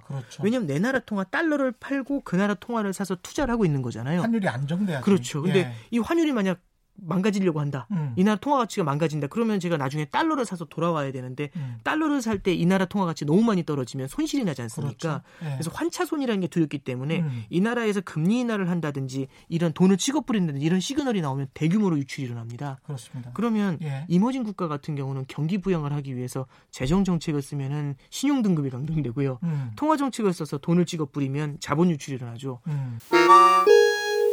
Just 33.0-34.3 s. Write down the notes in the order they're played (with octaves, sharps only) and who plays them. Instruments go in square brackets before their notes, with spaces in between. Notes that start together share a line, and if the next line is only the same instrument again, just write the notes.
[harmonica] E3 A#4 [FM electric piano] F4
[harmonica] F#3 A#5 D6
[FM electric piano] G#4 A#4 [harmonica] G#5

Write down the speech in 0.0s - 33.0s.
그렇죠. 왜냐면 내 나라 통화 달러를 팔고 그 나라 통화를 사서 투자를 하고 있는 거잖아요. 환율이 안정돼야지. 그렇죠. 근데 예. 이 환율이 만약 망가지려고 한다. 음. 이 나라 통화 가치가 망가진다. 그러면 제가 나중에 달러를 사서 돌아와야 되는데 음. 달러를 살 때 이 나라 통화 가치 너무 많이 떨어지면 손실이 나지 않습니까? 그렇죠. 예. 그래서 환차손이라는 게 두렵기 때문에 음. 이 나라에서 금리 인하를 한다든지 이런 돈을 찍어 뿌린다든지 이런 시그널이 나오면 대규모로 유출이 일어납니다. 그렇습니다. 그러면 예. emerging 국가 같은 경우는 경기 부양을 하기 위해서 재정 정책을 쓰면은 신용 등급이 강등되고요. 음. 통화 정책을 써서 돈을 찍어 뿌리면 자본 유출이 일어나죠.